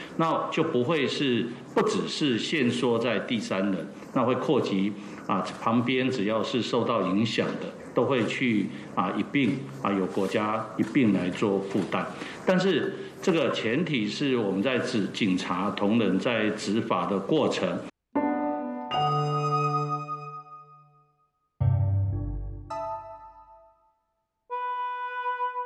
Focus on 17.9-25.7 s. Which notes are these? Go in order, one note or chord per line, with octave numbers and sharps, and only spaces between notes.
B3 D4
D3 F#5 D#6 F7
E2 G2 C3
G1
E5 A5 B5 D#6 E6
B4